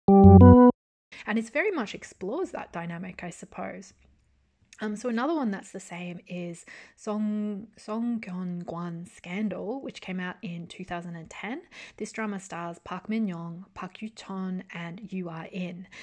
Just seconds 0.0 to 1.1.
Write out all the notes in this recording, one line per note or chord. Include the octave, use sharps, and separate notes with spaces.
G3
F#2
B3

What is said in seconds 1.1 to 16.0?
And it's very much explores that dynamic, I suppose. Um, so another one that's the same is Song Song Kyun Gwan Scandal, which came out in 2010. This drama stars Park Min Young, Park Yoo Chun, and Yoo Ah In.